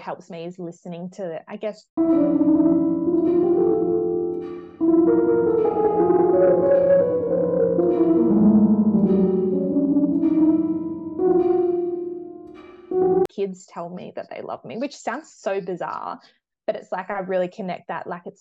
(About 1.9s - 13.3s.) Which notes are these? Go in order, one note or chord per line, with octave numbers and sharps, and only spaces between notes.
E4
C#4
D4
D#4
E4
F4
E4
F4
G4
A4
F4
E4
F4
A#4
A#4
A4
G#4
G#4
F4
F#4
G#4
C#5
C5
C#5
C#5
B4
A#4
C5
B4
A#4
F4
E4
A#3
G#3
A3
G3
F#3
G3
C#4
D4
D4
E4
D#4
E4
F#4
F4
F#4
G4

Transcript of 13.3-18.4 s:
kids tell me that they love me, which sounds so bizarre, but it's like I really connect that like it's